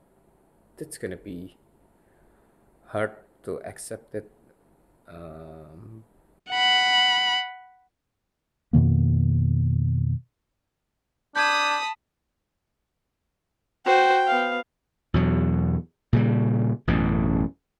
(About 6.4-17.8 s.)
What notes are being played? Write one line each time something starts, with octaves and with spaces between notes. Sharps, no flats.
F#5 B5
F2 B2 D#3 A#3
D4 A5 B5 D#6 G6 G#6
F#4 C5 G5
B3 F5
E2 B2 F#3
A#2 C#3 G3
A1 F#2 B2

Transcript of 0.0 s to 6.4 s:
it's gonna be hard to accept it um,